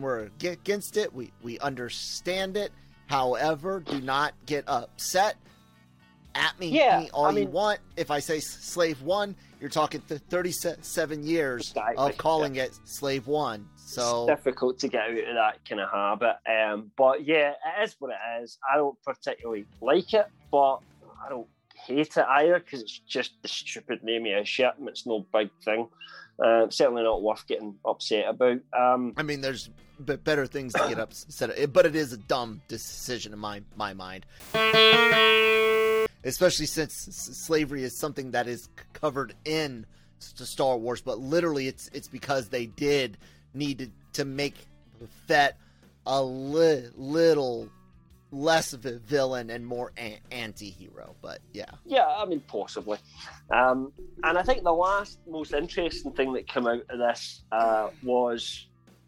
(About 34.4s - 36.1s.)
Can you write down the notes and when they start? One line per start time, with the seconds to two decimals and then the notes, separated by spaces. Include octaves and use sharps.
34.54 A3
34.73 A3
34.93 A#3
35.11 A3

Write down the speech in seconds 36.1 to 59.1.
especially since slavery is something that is covered in Star Wars. But literally, it's it's because they did need to, to make the Fett a li- little less of a villain and more anti-hero. But yeah, Yeah, I mean, possibly. Um, and I think the last most interesting thing that came out of this uh, was